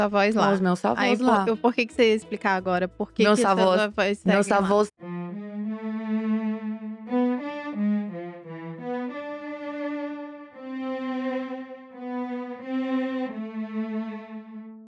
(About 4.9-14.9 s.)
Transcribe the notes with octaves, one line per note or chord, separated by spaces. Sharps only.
F3
G#3
A3
B3
D4
G#3
F3
E3
B3
D4
C4
B3
C4
A3